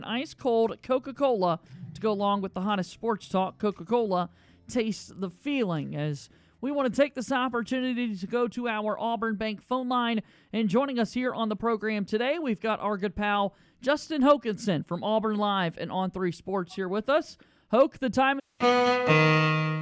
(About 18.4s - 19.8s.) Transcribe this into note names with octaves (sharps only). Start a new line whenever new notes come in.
B3
D#3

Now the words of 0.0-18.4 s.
ice cold Coca Cola to go along with the hottest sports talk, Coca Cola taste the feeling as we want to take this opportunity to go to our Auburn Bank phone line. And joining us here on the program today, we've got our good pal Justin Hokanson from Auburn Live and On 3 Sports here with us. Hoke, the time